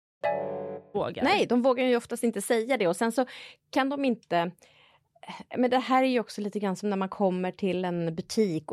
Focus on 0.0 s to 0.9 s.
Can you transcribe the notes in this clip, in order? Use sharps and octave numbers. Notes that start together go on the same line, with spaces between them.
G2 D3 F#3 D5 E5 G#5